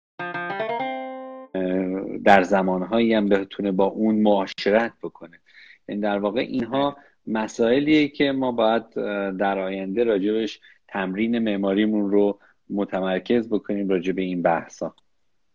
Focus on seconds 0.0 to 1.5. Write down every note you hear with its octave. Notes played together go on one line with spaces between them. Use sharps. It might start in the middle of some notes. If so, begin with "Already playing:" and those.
F3
F3
G3
A3
A#3
C4